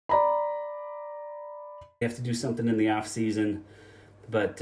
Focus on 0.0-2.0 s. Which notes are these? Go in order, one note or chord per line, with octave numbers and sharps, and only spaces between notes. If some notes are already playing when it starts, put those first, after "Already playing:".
D5 A#5 B5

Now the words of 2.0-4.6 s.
have to do something in the off season. But